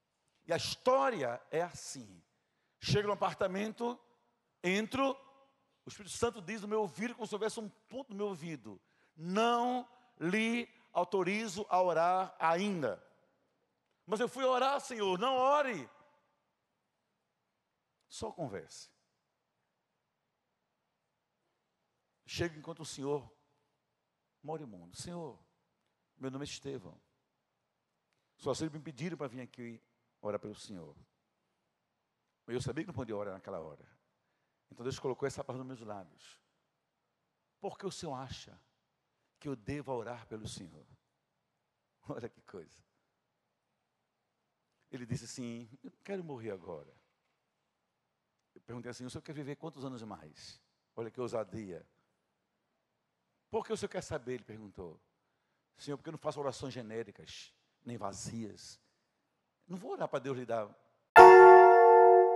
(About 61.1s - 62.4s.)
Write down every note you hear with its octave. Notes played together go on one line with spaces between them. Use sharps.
F#4 A#4 F5 A5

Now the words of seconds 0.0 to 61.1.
E a história é assim: chego no apartamento, entro, o Espírito Santo diz no meu ouvido, como se houvesse um ponto no meu ouvido: não lhe autorizo a orar ainda. Mas eu fui orar, Senhor, não ore. Só converse. Chega enquanto o Senhor mora imundo. Senhor, meu nome é Estevão. Suas filhas me pediram para vir aqui orar pelo Senhor. Eu sabia que não podia orar naquela hora. Então Deus colocou essa palavra nos meus lábios. Por que o Senhor acha que eu devo orar pelo Senhor? Olha que coisa. Ele disse assim: Eu quero morrer agora. Eu perguntei assim: O senhor quer viver quantos anos mais? Olha que ousadia. Por que o senhor quer saber? Ele perguntou. Senhor, porque eu não faço orações genéricas, nem vazias. Não vou orar para Deus lhe dar